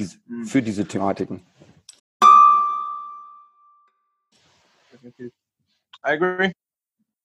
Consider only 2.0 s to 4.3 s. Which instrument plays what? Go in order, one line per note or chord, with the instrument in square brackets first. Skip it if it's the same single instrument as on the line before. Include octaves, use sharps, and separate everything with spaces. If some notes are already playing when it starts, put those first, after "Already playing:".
[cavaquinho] D6 D#6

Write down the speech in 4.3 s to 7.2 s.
Definitiv. I agree.